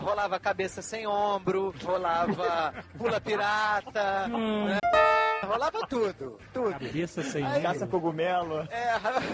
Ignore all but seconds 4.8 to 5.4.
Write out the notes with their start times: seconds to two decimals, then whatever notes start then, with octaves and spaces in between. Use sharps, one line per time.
4.83 F5
4.93 A4 D#5